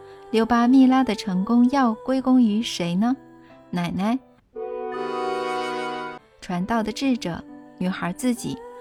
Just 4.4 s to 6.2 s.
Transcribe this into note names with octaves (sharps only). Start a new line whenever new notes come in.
B3 F#4 A4
D#3 G4 B4 F#5 D#6 A6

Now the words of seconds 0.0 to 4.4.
柳巴密拉的成功要归功于谁呢？奶奶、